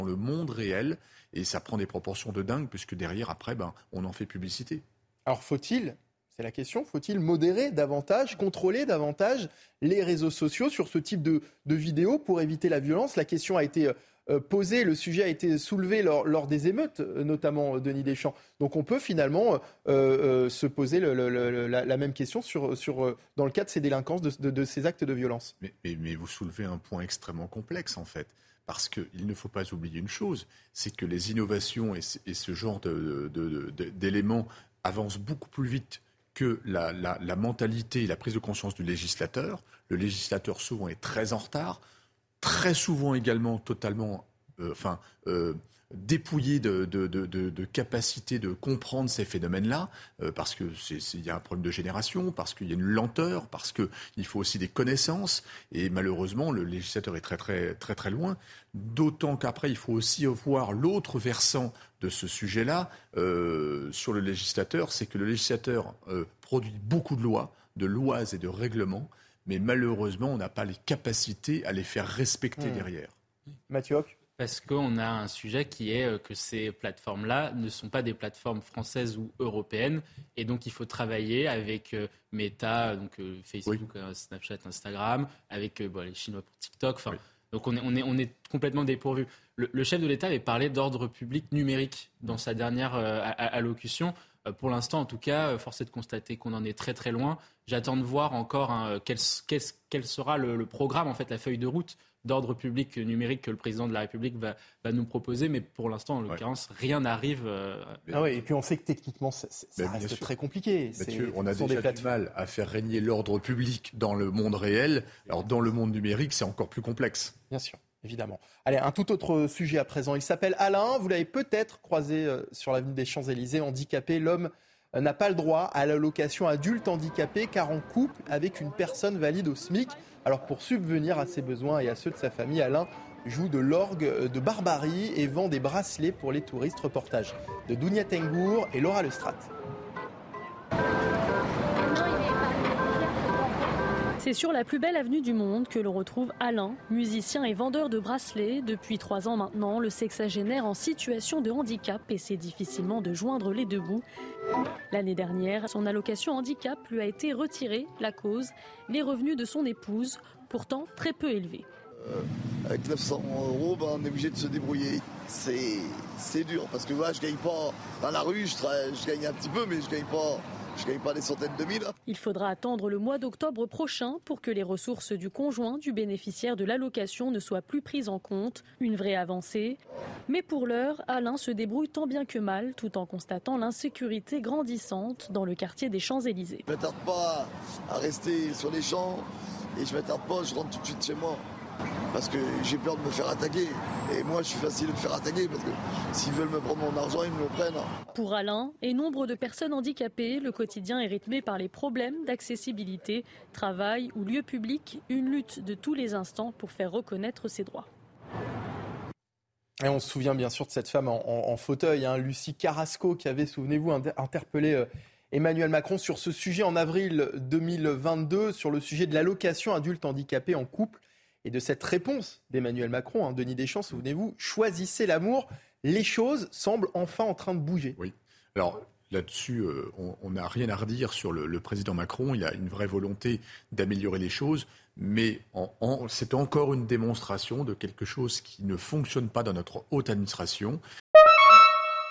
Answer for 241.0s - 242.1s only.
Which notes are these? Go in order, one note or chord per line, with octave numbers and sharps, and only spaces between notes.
D#5
E6
C#6
E6